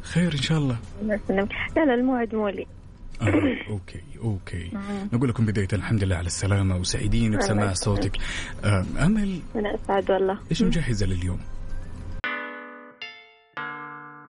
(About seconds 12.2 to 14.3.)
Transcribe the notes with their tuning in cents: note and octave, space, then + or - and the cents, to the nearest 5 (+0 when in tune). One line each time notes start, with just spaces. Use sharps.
G#3 +35 B3 -5 D4 +0
A4 +0 F5 +0
D3 +0 A#3 +30